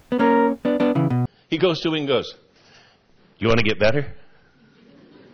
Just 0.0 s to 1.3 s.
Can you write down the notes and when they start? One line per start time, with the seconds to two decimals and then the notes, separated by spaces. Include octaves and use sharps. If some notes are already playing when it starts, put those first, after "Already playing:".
0.12 B3
0.19 A#3 C#4 A#4
0.65 B3 D4
0.80 B3 D4
0.95 C#3 E3
1.10 B2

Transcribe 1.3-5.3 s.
He goes to him and goes, You want to get better?